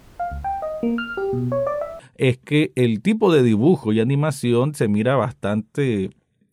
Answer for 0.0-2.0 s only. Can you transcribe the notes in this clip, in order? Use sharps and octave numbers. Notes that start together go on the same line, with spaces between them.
F5
C#2
G5
D#5
A#3
F6
G4
B2
C#5
D5
E5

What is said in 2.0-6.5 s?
es que el tipo de dibujo y animación se mira bastante